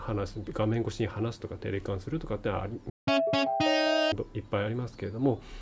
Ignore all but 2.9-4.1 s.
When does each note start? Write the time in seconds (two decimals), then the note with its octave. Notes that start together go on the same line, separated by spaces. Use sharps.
3.08 C#4 E5
3.27 G#4
3.33 C#4
3.46 G5
3.60 D#4
3.66 C#5
3.86 E5